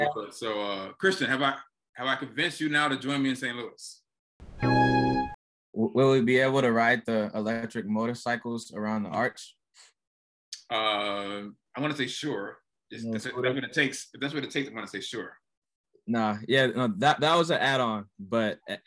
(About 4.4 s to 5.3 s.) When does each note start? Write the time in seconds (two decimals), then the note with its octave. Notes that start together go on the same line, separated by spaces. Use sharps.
4.62 C2 B2 G#5